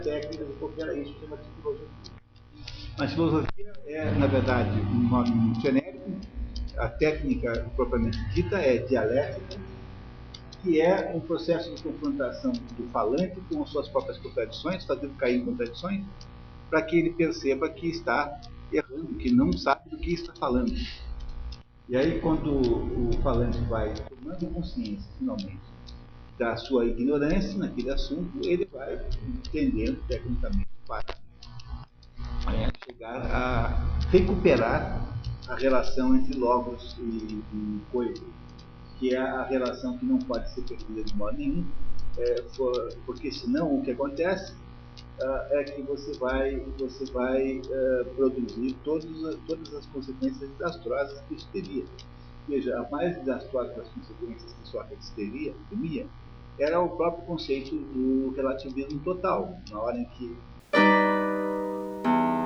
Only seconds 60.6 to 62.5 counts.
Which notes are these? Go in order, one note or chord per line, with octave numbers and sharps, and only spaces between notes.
G3 D#4 B4 D5
E2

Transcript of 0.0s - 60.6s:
técnica de recuperar isso chama-se filosofia. Mas filosofia é, na verdade, um nome genérico, a técnica propriamente dita é dialética, que é um processo de confrontação do falante com as suas próprias contradições, fazendo cair em contradições, para que ele perceba que está errando, que não sabe do que está falando. E aí, quando o falante vai tomando consciência, finalmente, da sua ignorância naquele assunto, ele vai entendendo tecnicamente para é, chegar a recuperar a relação entre logos e, e coisa, que é a relação que não pode ser perdida de modo nenhum, é, for, porque senão o que acontece uh, é que você vai, você vai uh, produzir todos, todas as consequências desastrosas que isso teria. Veja, a mais desastrosa das consequências que Sócrates teria, temia, era o próprio conceito do relativismo total, na hora em que,